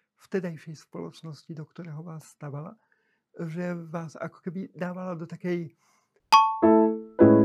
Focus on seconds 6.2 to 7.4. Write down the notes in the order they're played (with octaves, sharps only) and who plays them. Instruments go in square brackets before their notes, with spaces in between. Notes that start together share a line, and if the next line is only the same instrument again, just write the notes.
[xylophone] A5 C#6
[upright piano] A3 E4 A4 E5
A2 G#3 C#4 E4 B4